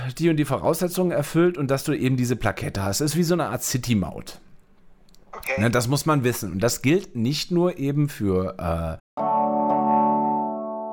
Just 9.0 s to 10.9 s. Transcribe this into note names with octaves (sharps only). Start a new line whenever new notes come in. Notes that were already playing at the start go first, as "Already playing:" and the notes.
D3 F#3 A3
D3 F#3 A3